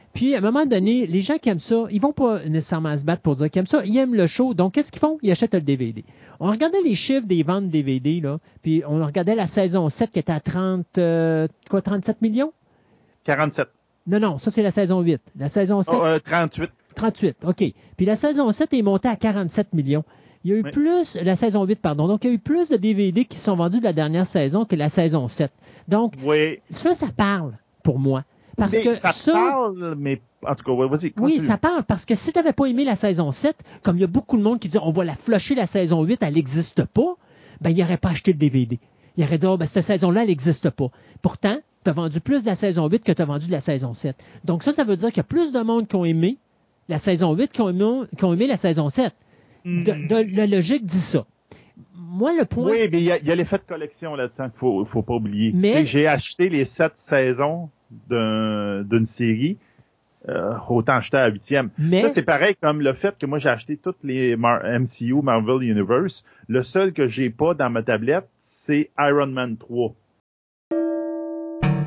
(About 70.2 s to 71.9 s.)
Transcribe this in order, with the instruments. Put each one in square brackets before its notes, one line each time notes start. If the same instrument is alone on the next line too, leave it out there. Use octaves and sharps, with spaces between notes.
[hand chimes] E4 D5
[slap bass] D3 D#3 F#3